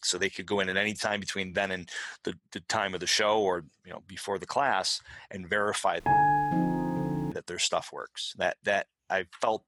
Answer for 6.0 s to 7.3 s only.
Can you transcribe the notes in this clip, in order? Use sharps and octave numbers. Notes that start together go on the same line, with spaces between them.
D3 G#5
F3 C4 D#4
D3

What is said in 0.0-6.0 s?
So they could go in at any time between then and the, the time of the show or you know before the class and verify